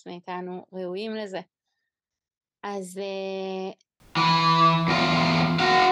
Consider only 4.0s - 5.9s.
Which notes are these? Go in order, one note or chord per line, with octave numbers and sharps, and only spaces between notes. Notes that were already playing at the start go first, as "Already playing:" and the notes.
E3
E2 F4
F#4 F5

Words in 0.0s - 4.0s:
מאיתנו ראויים לזה. אז אה,